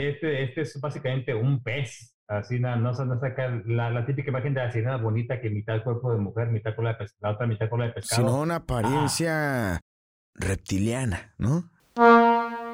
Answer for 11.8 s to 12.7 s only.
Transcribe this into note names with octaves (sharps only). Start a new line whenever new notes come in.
A#3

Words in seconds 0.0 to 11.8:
este, este, es básicamente un pez. Así no, no, no saca la, la, típica imagen de la sirena bonita que mitad cuerpo de mujer, mitad cola de pescado, la otra mitad cola de pescado. Sino una apariencia reptiliana, ¿no?